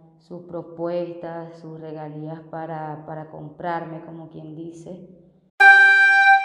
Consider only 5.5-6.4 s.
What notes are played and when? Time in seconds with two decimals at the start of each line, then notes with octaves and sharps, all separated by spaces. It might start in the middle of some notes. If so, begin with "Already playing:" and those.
5.61 G5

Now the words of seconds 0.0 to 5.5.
sus propuestas, sus regalías para, para comprarme, como quien dice,